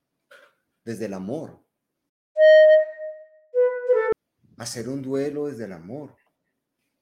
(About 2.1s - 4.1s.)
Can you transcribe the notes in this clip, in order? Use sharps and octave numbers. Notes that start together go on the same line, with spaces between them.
D#5
B4
B4
A4